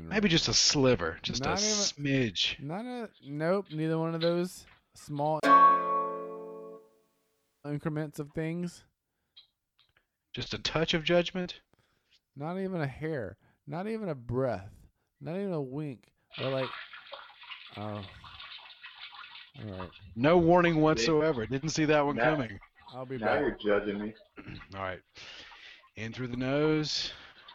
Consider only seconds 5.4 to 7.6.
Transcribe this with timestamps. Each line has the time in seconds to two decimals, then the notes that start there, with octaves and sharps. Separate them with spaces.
5.43 F3 A3 C#4 C5 C#5 D#5